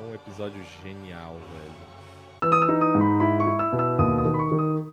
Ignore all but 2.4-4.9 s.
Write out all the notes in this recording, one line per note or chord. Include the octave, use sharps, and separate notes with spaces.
E3 E6
D#6
E6
D#4
D#6
G#2
B5
E4 B5
C#6
E4
E6
B2
E6
D#2 D#6
D#6
D#3
B5
C#6
D#3
D#6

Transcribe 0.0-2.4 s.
um episódio genial,